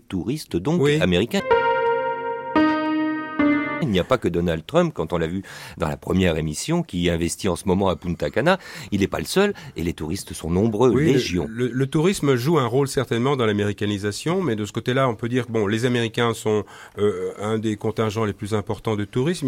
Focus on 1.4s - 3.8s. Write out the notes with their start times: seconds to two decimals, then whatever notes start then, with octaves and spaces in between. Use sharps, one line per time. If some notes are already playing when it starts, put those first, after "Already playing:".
Already playing: C5
1.51 A#4
2.56 D#4
3.39 D4